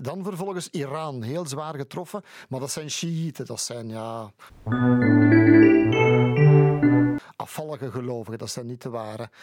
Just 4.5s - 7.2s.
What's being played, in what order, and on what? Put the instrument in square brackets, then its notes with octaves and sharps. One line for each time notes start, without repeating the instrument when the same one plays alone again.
[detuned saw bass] A2
[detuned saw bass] B2 [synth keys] B3
[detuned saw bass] A2 [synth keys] D4
[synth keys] D4
E4
D4
E4
G4
[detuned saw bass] A2
[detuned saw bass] B2 [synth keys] A4
[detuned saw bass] D3 [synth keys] G4
[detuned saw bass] B2 [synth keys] D4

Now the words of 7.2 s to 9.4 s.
afvallige gelovigen, dat zijn niet de ware.